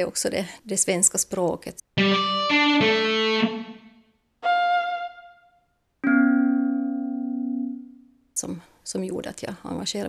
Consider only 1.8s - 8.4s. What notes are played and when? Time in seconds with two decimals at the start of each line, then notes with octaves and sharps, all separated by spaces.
1.98 G3
2.11 D5
2.50 D4
2.81 A3
4.43 F5
6.04 B3 C#4